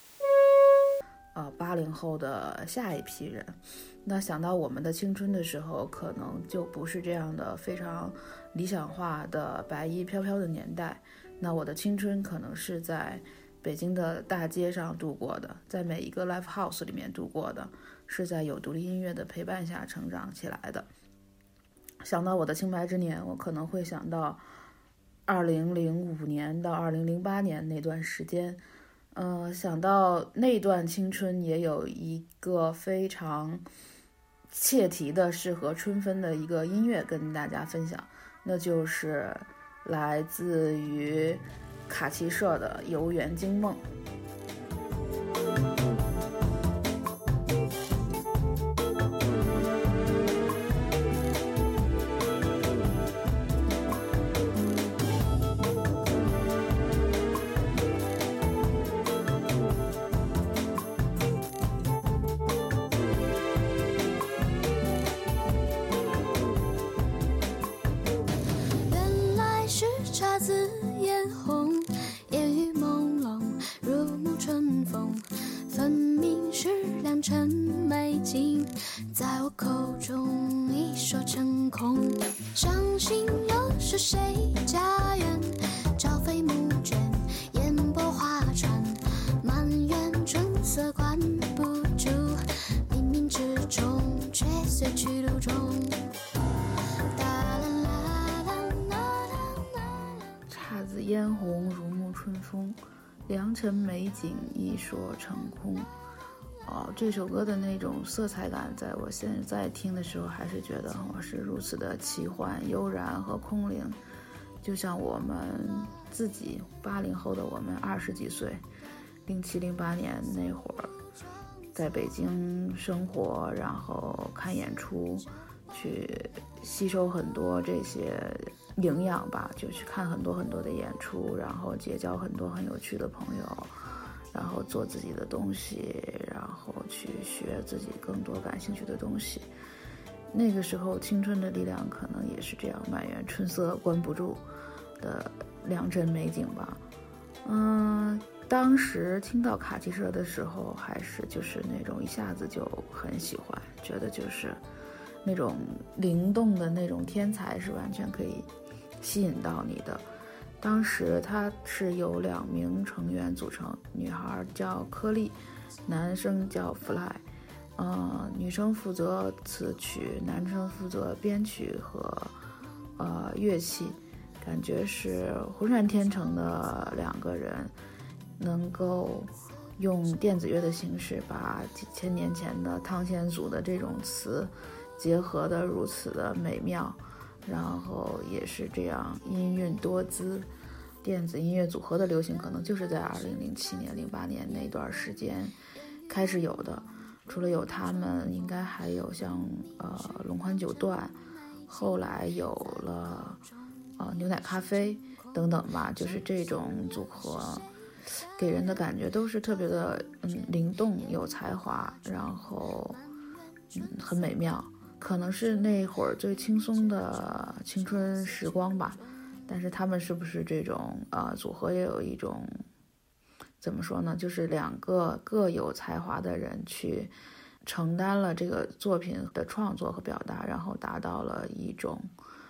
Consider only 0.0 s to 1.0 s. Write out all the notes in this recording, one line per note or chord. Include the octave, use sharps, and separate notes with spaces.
C#5